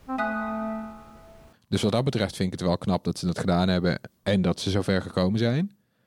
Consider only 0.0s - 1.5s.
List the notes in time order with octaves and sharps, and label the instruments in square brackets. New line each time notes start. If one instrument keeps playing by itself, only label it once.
[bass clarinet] C4
[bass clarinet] A3 [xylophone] E5 G#5 D#6 F#6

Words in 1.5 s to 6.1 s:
Dus wat dat betreft vind ik het wel knap dat ze dat gedaan hebben en dat ze zover gekomen zijn.